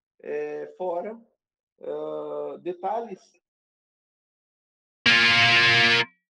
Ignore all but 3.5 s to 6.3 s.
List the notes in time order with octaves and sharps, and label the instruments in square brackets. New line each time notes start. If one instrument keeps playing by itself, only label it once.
[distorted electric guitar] A#3 F4